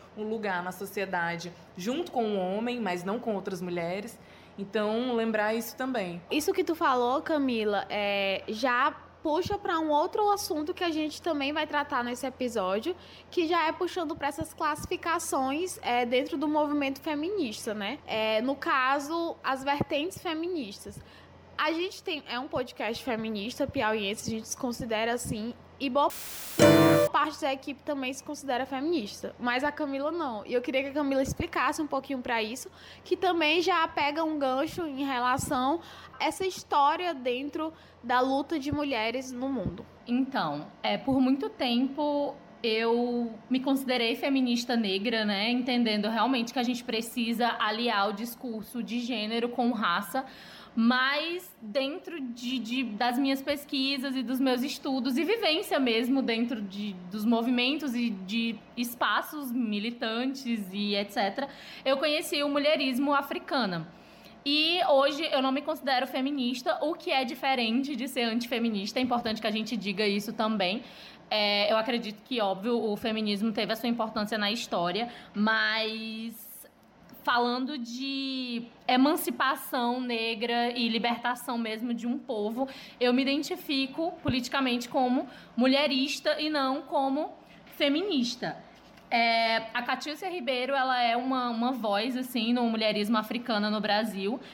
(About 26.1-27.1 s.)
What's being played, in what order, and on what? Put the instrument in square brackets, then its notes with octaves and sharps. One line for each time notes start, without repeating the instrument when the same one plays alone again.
[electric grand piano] G#2 D3 D#3 [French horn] E4 [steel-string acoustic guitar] B4 D5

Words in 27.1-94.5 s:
parte da equipe também se considera feminista, mas a Camila não. E eu queria que a Camila explicasse um pouquinho para isso, que também já pega um gancho em relação a essa história dentro da luta de mulheres no mundo. Então, é por muito tempo eu me considerei feminista negra, né? Entendendo realmente que a gente precisa aliar o discurso de gênero com raça mas dentro de, de, das minhas pesquisas e dos meus estudos e vivência mesmo dentro de, dos movimentos e de espaços militantes e etc., eu conheci o mulherismo africano. E hoje eu não me considero feminista, o que é diferente de ser antifeminista. É importante que a gente diga isso também. É, eu acredito que, óbvio, o feminismo teve a sua importância na história, mas falando de emancipação negra e libertação mesmo de um povo, eu me identifico politicamente como mulherista e não como feminista. É, a Catiúcia Ribeiro, ela é uma, uma voz, assim, no mulherismo africano no Brasil,